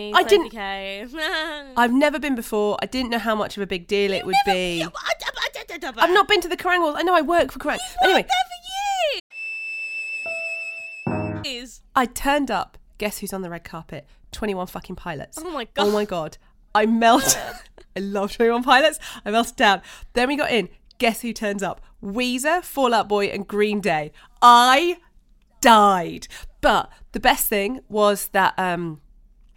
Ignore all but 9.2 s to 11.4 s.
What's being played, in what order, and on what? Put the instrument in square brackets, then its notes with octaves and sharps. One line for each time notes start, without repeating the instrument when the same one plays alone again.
[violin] E7
[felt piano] E5
E2 G#2